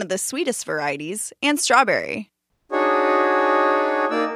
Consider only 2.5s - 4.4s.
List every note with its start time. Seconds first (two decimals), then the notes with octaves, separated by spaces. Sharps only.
2.72 D4 D#4 F#4 G#4 C#5
4.11 A#3 D#4 D5 E6